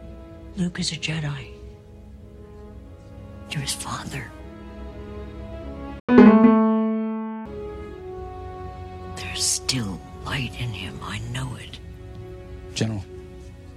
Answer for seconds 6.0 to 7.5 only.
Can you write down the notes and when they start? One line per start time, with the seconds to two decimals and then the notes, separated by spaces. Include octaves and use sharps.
6.09 B3
6.18 G#3
6.26 A3
6.44 A3